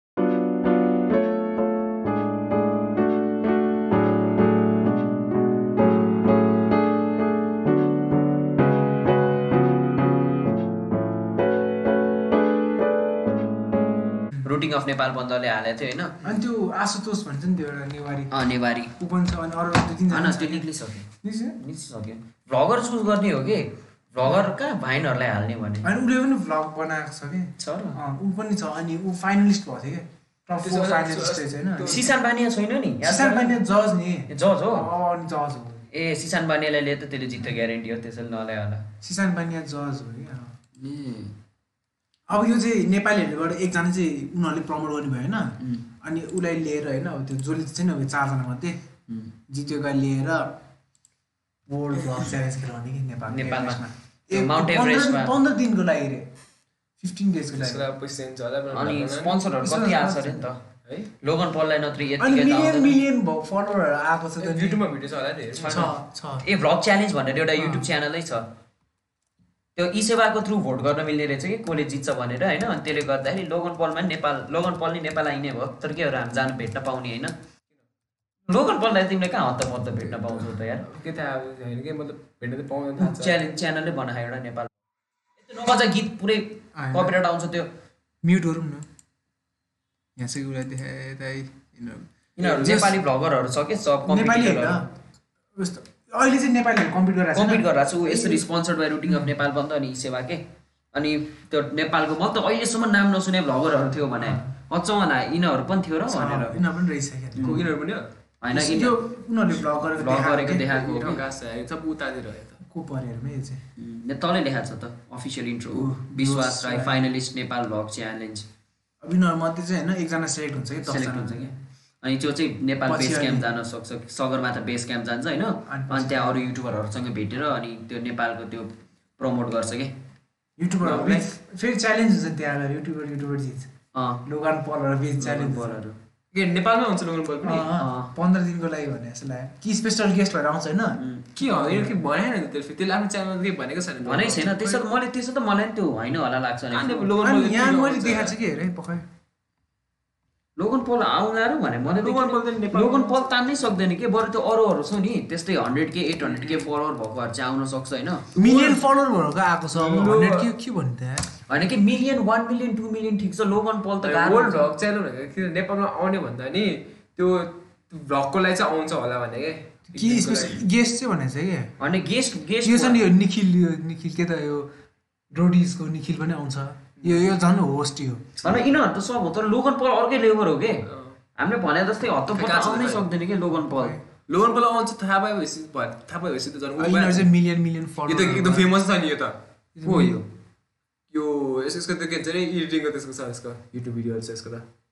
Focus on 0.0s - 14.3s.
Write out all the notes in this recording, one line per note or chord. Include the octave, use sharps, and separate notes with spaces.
F#3 B3 D4 F4
F#3 B3 D4 F4
A3 F4 A4 C#5
A3 F4 A4 C#5
A2 G#3 D4 G#4 D5
A2 G#3 D4 G#4 D5
A3 D4 F#4
A3 D4 F#4
A2 F#3 A3 D4 G#4
A2 F#3 A3 D4 G#4
B2 G#3 D4 F#4
B2 G#3 D4 F#4
A2 F#3 A3 C#4 G#4
A2 F#3 A3 C#4 G#4
A3 D4 G#4
A3 D4 G#4
D3 F#3 B3 D4 F#4
D3 F#3 B3 D4 F#4
C#3 G#3 C#4 F#4 B4
C#3 G#3 C#4 F#4 B4
C#3 F3 B3 F#4
C#3 F3 B3 F#4
A2 F3 A3 C#4
A2 F3 A3 C#4
A3 C#4 F#4 B4
A3 C#4 F#4 B4
A3 D4 G#4 B4 D5
A3 D4 G#4 B4 D5
A2 G#3 C#4
A2 G#3 C#4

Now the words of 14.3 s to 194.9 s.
रुटिङ अफ नेपाल बन्दले हालेको थियो होइन। अनि त्यो आशुतोष भन्छ नि त्यो एउटा नेवारी। अँ नेवारी। ऊ पनि छ अनि अरू होइन। त्यो निक्लिसक्यो निस्क्यो? निस्किसक्यो। भ्लगर चुज गर्ने हो कि? भ्लगर कहाँ भाइनहरूलाई हाल्ने भने। अनि उसले पनि भ्लग बनाएको छ कि? छ ऊ पनि छ अनि ऊ फाइनलिस्ट भएको थियो सिसान बानिया छैन नि? जज नि। ए, जज हो? अँ, अनि जज हो। ए सिसान बानियालाई लियो त त्यसले जित्छ ग्यारेन्टी हो त्यसैले नल्यायो होला। सिसान पाण्डे जज हो कि? अब यो चाहिँ नेपालीहरूबाट एकजना चाहिँ उनीहरूले प्रमोट गर्ने भयो होइन। अनि उसलाई लिएर होइन अब त्यो जसले चाहिँ अब चारजना मध्ये। जित्योका लिएर। वर्ल्ड ब्लग च्यालेन्ज खेलाउने कि नेपाल नेपालमा। पन्ध्र- दिनको लागि रे। फिफ्टिन डेजको लागि। पैसा दिन्छ होला अनि स्पोन्सरहरू कति आएको अरे नि त? है? लोगन पललाई नत्र यतिकै त मिलियन। मिलियन फलोवरहरू आएको छ। युट्युबमा भिडियो छ होला नि छ छ। ए भ्लग च्यालेन्ज भनेर एउटा। युट्युब च्यानलै छ। त्यो ई सेवाको थ्रु भोट गर्न मिल्ने रहेछ कि? कसले जित्छ भनेर होइन? अनि त्यसले गर्दाखेरि लोगन पलमा नेपाल लोगन पल नि नेपाल आइने भयो। तर के हो हामी जानु भेट्न पाउने होइन? लोगन पललाई तिमीले कहाँ हत्त पत्त भेट्न पाउँछौ त यार? के थाहा अब होइन कि? मतलब भेट्न त पाउँदैन थाहा छ च्यालेन्ज च्यानलै बनायो एउटा नेपाल। यस्तो नबजा गीत पुरै। कपिराइट आउँछ त्यो। म्युट गरौँ न यहाँ चाहिँ उसलाई देखाए यता यिनीहरू। नेपाली भ्लगरहरू छ कि? सब नेपाली अहिले चाहिँ नेपालीहरू कम्पिट गरिरहेको कम्पिट छ गरिरहेको छु। यसरी sponsored by routing of Nepal बन्द अनि सेवा के? अनि त्यो नेपालको म त अहिलेसम्म नाम नसुने भ्लगरहरू थियो भने अचम्म यिनीहरू पनि थियो र भनेर। यिनीहरू पनि रहेछ यिनीहरू पनि हो? होइन यो यिनीहरू उनीहरूले भ्लग गरेको भ्लग देखाएको गरेको के? देखाएको सब उतातिर को परेहरूमा यो चाहिँ। तलै लेखाएको छ त official intro Bishwas Rai. Finalist Nepal vlog challenge अब चाहिँ होइन एकजना सेलेक्ट हुन्छ कि सेलेक्ट हुन्छ कि अनि त्यो चाहिँ नेपाल बेस क्याम्प जान सक्छ सगरमाथा बेस क्याम्प जान्छ होइन? अनि त्यहाँ अरू युट्युबरहरूसँग भेटेर अनि त्यो नेपालको त्यो प्रमोट गर्छ कि युट्युबर फेरि च्यालेन्ज हुन्छ त्यहाँ युट्युबर युट्युबर जित अँ। लोगान पलहरू च्यालेन्ज बलहरू के नेपालमै हुन्छ लोगन बल पनि। पन्ध्र दिनको लागि भने जस्तो लाग्यो। कि स्पेसल गेस्ट भएर आउँछ होइन? के हो? यो के भनेन नि त्यसले त्यसले आफ्नो च्यानल के भनेको छैन भनेको छैन। त्यसो त मैले त्यसो त मलाई नि त्यो होइन होला लाग्छ यहाँ मैले आउँछ? देखाएको छु कि हेरेँ पक्कै। लोगन पोल आउला र भने मलाई लोगन पोल तान्नै सक्दैन कि? बरु त्यो अरूहरू छ नि त्यस्तै हन्ड्रेड के एट हन्ड्रेड के फलोवर भएकोहरू चाहिँ आउन सक्छ होइन। मिलियन फलोवर भएको आएको छ। हन्ड्रेड के के भन्नु त्यहाँ होइन कि million one million two million ठिक छ लोगन पोल त गाह्रो वर्ल्ड। भ्लग च्यानल भनेको किन नेपालमा आउने भन्दा नि त्यो भ्लगको लागि चाहिँ आउँछ होला भने के? कि स्पेसल गेस्ट चाहिँ भनेको छ क्या होइन गेस्ट यो गेस्ट छ नि यो निखिल यो निखिल के त यो रोडिजको निखिल पनि आउँछ। यो यो झन् होस्ट यो। होइन यिनीहरू त सब हो तर लोगन पल अर्कै लेबर हो के? हामीले भने जस्तै हत्तो कहाँ छ आउनै? सक्दैन कि लोगन पल लोन पल आउँछ थाहा भएपछि थाहा भएपछि त झन् चाहिँ मिलियन मिलियन यो त एकदम फेमस छ नि यो त। हो यो। यो यस- यसको त के भन्छ अरे? एडिटिङको त्यसको छ यसको। युट्युब भिडियोहरू छ यसको त।